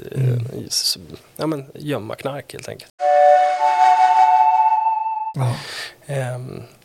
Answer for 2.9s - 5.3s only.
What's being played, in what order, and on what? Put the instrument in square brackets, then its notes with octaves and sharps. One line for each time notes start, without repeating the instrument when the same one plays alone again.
[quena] D5 [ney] F#5
[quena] A5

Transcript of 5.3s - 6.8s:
Mm. Ja. Ehm,